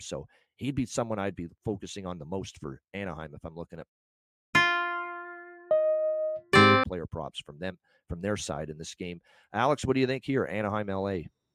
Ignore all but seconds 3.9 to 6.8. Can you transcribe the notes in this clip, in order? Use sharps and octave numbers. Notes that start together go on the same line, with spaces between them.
F4
D#5
G#2 C4 G4 D5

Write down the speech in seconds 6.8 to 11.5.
player props from them from their side in this game. Alex, what do you think here? Anaheim, LA.